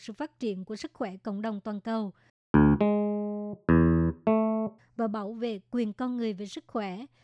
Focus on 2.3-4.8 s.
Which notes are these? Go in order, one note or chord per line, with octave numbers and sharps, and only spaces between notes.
D2
G#3
E2
A3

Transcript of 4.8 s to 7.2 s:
và bảo vệ quyền con người về sức khỏe.